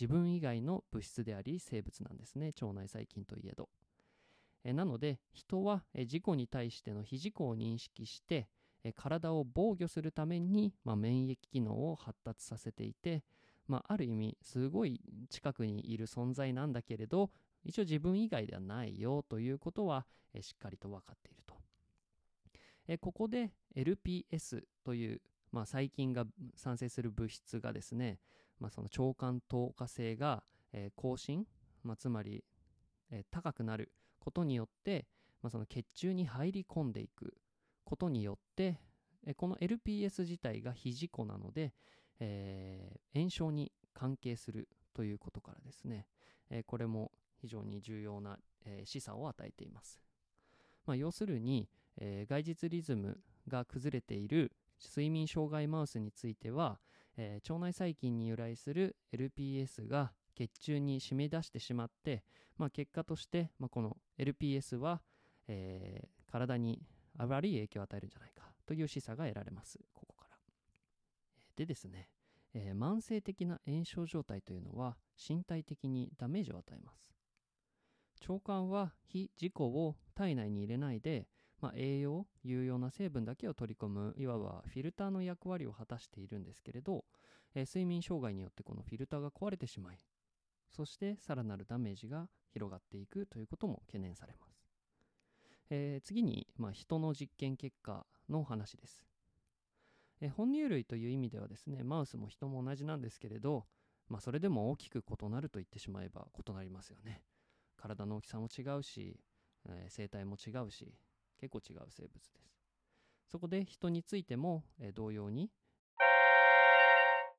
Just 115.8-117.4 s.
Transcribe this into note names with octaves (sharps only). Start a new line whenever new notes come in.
C5 C#5 F5 G5 A#5